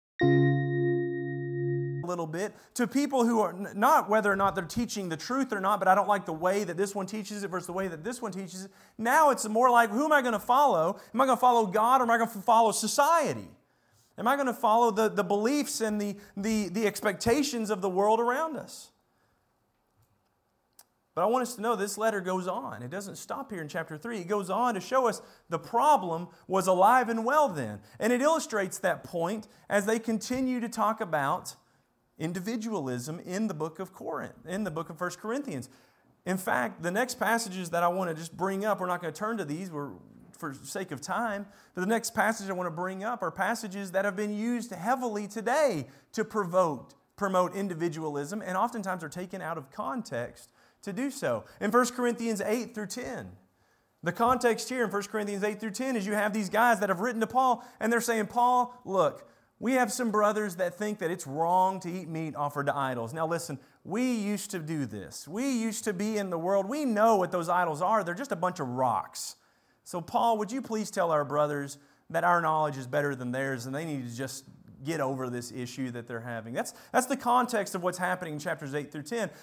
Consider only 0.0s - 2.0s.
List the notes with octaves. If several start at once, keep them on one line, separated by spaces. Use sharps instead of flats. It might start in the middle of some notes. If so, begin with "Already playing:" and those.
C#3 F4 A#6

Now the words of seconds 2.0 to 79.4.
little bit to people who are not whether or not they're teaching the truth or not, but I don't like the way that this one teaches it versus the way that this one teaches it. Now it's more like who am I going to follow? Am I going to follow God or am I going to follow society? Am I going to follow the, the beliefs and the, the, the expectations of the world around us? But I want us to know this letter goes on. It doesn't stop here in chapter 3. It goes on to show us the problem was alive and well then. And it illustrates that point as they continue to talk about individualism in the book of Corinth, in the book of 1 Corinthians. In fact, the next passages that I want to just bring up, we're not going to turn to these we're, for sake of time, but the next passage I want to bring up are passages that have been used heavily today to provoke, promote individualism, and oftentimes are taken out of context to do so. In 1 Corinthians 8 through 10, the context here in 1 Corinthians 8 through 10 is you have these guys that have written to Paul, and they're saying, Paul, look, we have some brothers that think that it's wrong to eat meat offered to idols. Now, listen, we used to do this. We used to be in the world. We know what those idols are. They're just a bunch of rocks. So, Paul, would you please tell our brothers that our knowledge is better than theirs and they need to just get over this issue that they're having? That's, that's the context of what's happening in chapters 8 through 10.